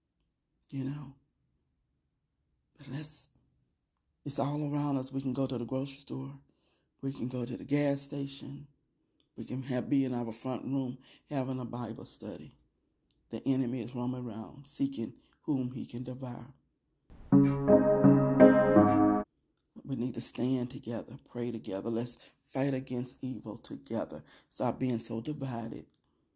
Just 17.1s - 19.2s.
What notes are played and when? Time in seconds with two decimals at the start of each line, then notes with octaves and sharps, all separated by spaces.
17.32 C#3
17.68 G#3 C4 D#4
18.04 C#3
18.40 G#3 C4 D#4
18.76 G#2